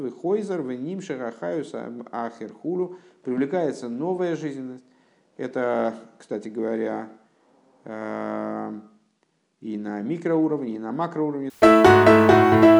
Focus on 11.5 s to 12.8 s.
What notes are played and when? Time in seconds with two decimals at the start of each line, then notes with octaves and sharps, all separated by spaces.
11.62 A3 E4 E5
11.84 G#2 F#4 F#5
12.06 A3 E4 E5
12.29 A2 F#4 F#5
12.52 A2
12.62 E4 E5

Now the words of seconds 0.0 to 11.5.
Вы хойзер, вы нимшах, ахаюс, ахер, хулу, привлекается новая жизненность. Это, кстати говоря, э, и на микроуровне, и на макроуровне.